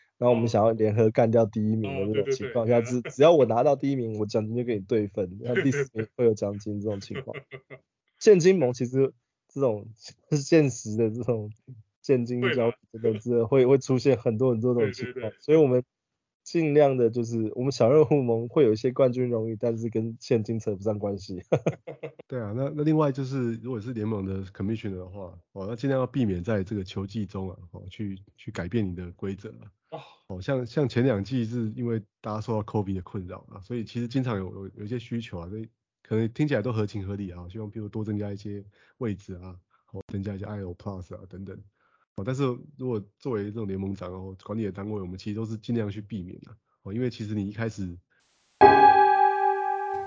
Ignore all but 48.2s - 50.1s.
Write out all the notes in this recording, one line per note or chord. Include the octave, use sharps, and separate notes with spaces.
G4 G5 G#5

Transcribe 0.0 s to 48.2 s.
然后我们想要联合干掉第一名的这种情况下，只只要我拿到第一名，我奖金就给你对分，那第四名会有奖金这种情况。现金盟其实这种是现实的这种现金交易这个是会会出现很多很多这种情况，所以我们。尽量的就是我们小人物盟会有一些冠军荣誉，但是跟现金扯不上关系。对啊，那那另外就是如果是联盟的 commissioner 的话，哦，那尽量要避免在这个球季中啊，哦，去去改变你的规则 啊。哦，像像前两季是因为大家受到 COVID 的困扰啊，所以其实经常有有有一些需求啊，所以 可能听起来都合情合理啊，希望譬如多增加一些位置啊，哦增加一些 IO Plus 啊等等。但是如果作为这种联盟长哦，管理的单位，我们其实都是尽量去避免的哦，因为其实你一开始